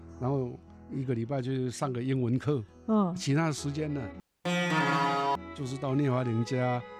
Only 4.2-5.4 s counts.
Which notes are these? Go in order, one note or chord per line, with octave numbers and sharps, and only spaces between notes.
F3
D#3
C#3